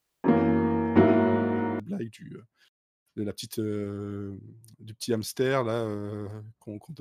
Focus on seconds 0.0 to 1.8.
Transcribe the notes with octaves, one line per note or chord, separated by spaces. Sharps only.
F#2 E3 A#3
G#2 F#3 A#3 E4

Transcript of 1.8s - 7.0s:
blague du, euh, de la petite, euh, du petit hamster là,